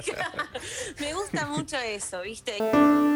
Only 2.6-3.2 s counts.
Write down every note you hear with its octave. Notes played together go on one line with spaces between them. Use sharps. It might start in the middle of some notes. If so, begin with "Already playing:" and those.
Already playing: A3
D4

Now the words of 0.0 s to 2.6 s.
Me gusta mucho eso, ¿viste?